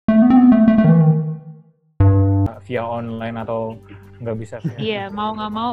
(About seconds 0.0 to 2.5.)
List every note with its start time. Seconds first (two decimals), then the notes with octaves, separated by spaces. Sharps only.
0.08 A3
0.22 B3
0.30 C4
0.37 B3
0.52 A3
0.68 A3
0.78 A3
0.84 D#3
0.89 E3
1.01 D#3
2.00 G2